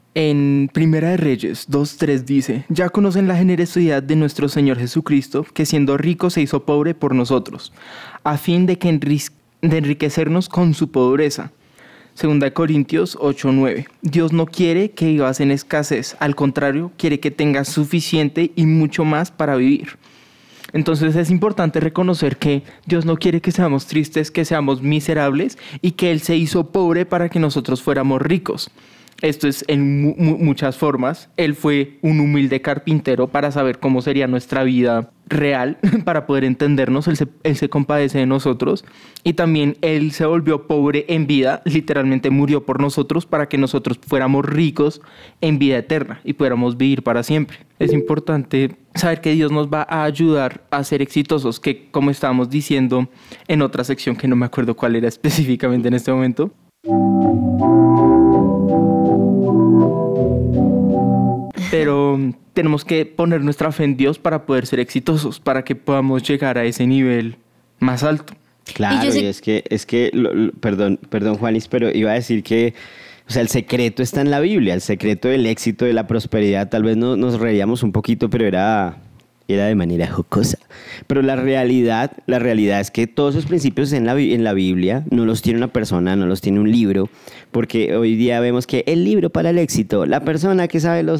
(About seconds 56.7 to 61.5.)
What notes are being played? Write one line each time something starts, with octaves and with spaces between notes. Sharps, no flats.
A2 G3 C4
G2 F#3 B3
B2 A3 C4 E4
D2 C3 F#3 C4 E4
F#2 E3 G3
A2 E3 G3 C4
C3 G3 B3
B2 G3 B3 E4
C3 E3 A3
E2 B2 F#3
F#2 E3 G3 B3
B2 G3 C4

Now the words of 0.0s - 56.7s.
En Primera de Reyes 2.3 dice, ya conocen la generosidad de nuestro Señor Jesucristo, que siendo rico se hizo pobre por nosotros, a fin de, que enriquecernos con su pobreza. Segunda Corintios 8.9. Dios no quiere que vivas en escasez, al contrario, quiere que tengas suficiente y mucho más para vivir. Entonces es importante reconocer que Dios no quiere que seamos tristes, que seamos miserables y que Él se hizo pobre para que nosotros fuéramos ricos. Esto es en mu- mu- muchas formas. Él fue un humilde carpintero para saber cómo sería nuestra vida real, para poder entendernos. Él se, compadece de nosotros. Y también Él se volvió pobre en vida, literalmente murió por nosotros para que nosotros fuéramos ricos en vida eterna y pudiéramos vivir para siempre. Es importante saber que Dios nos va a ayudar a ser exitosos, que como estábamos diciendo en otra sección que no me acuerdo cuál era específicamente en este momento,